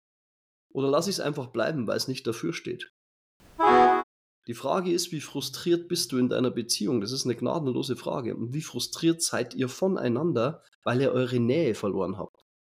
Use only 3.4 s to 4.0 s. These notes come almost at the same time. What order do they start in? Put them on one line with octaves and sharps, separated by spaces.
E4 G#4 F#4 B3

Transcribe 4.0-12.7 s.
Die Frage ist, wie frustriert bist du in deiner Beziehung? Das ist eine gnadenlose Frage. Und wie frustriert seid ihr voneinander, weil ihr eure Nähe verloren habt?